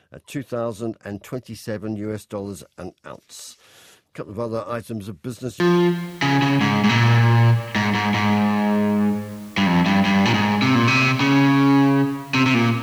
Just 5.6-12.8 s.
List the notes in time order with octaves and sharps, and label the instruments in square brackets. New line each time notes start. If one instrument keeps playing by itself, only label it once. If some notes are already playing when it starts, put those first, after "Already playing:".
Already playing: [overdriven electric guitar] F3
C#3
C#3
G#2
G#2
A#2
G#2
G#2
G#2
G2
F2
G2
G2
A#2
G#2
C3
A#2
C3
C#3
C3
C3
A#2